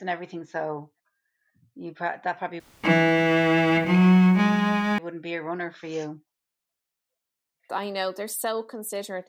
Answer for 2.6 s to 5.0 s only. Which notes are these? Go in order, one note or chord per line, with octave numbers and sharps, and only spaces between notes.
E3
F#3
G#3